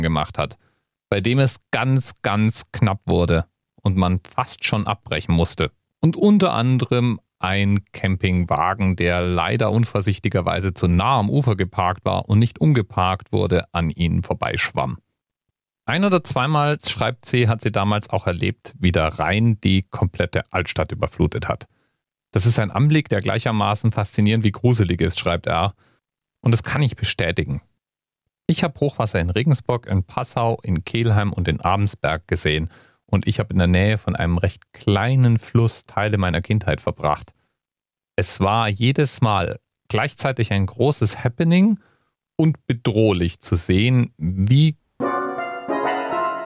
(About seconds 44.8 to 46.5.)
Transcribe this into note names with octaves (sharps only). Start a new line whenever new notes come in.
B3 C#4 F4 F#4 D5
F5
C#4 E4 F4 G#4 D#5
A#4 D#5 F5 F#5 A5 B5
F4 E5 A#5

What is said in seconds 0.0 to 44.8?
gemacht hat, bei dem es ganz, ganz knapp wurde und man fast schon abbrechen musste. Und unter anderem ein Campingwagen, der leider unvorsichtigerweise zu nah am Ufer geparkt war und nicht umgeparkt wurde, an ihnen vorbeischwamm. Ein oder zweimal, schreibt sie, hat sie damals auch erlebt, wie der Rhein die komplette Altstadt überflutet hat. Das ist ein Anblick, der gleichermaßen faszinierend wie gruselig ist, schreibt er. Und das kann ich bestätigen. Ich habe Hochwasser in Regensburg, in Passau, in Kelheim und in Abensberg gesehen und ich habe in der Nähe von einem recht kleinen Fluss Teile meiner Kindheit verbracht. Es war jedes Mal gleichzeitig ein großes Happening und bedrohlich zu sehen, wie